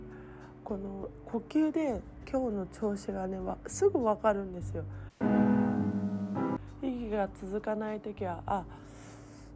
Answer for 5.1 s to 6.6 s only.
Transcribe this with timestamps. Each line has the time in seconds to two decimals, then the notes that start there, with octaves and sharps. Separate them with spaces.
5.21 C2 G#2 B2 G#3 B3 D#4
5.77 G2
6.35 C3 E3 G3 C4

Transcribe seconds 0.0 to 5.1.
この呼吸で今日の調子がねすぐ分かるんですよ。